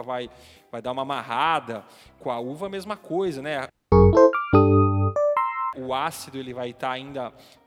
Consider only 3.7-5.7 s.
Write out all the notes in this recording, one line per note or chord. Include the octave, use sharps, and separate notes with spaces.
G1 F#2 G#4 A#4 C#6
E4 A4 C5
D6 F6
G2 D4 G4 A4 D#6
D5
A#5 C6 E6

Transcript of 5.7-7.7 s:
O ácido ele vai estar ainda